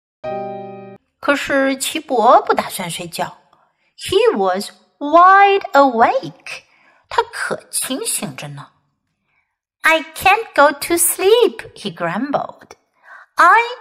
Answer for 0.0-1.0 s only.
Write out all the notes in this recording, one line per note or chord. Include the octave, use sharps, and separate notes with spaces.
B2 G3 D#5 G5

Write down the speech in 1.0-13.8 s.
可是奇博不打算睡觉。He was wide awake. 他可清醒着呢。I can't go to sleep, he grumbled. I